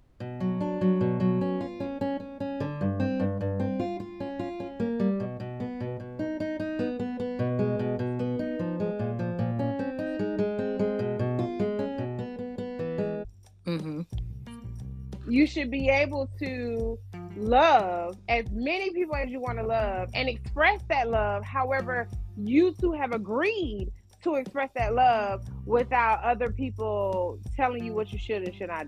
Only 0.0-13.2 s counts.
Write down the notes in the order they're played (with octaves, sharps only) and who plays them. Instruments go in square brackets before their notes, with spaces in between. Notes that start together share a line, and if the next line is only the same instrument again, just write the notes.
[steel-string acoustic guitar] B2
F#3
D4
F#3
B2
F#3
C#4
F4
C#4
C#4
C#4
C#4
D3
G2
C4
G2
G2
C4
F4
F4
C#4
F4
C#4
A#3
G3
B2
B2
B3
B2
B2
D#4
D#4
D#4
B3
B3
B3
B2
G#3
B2
B2
B3
D#4
F3
G#3
A#2
F3
A#2
C#4
C4
D#4
G#3
G#3
C4
G#3
B2
B2
F4
G#3
C#4
B2
B3
B3
B3
E3
G#3